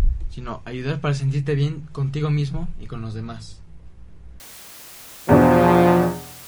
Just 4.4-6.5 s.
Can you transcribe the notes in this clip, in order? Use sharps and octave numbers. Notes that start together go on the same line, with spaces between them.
E2 B2 F3 D4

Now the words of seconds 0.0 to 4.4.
sino ayudar para sentirte bien contigo mismo y con los demás.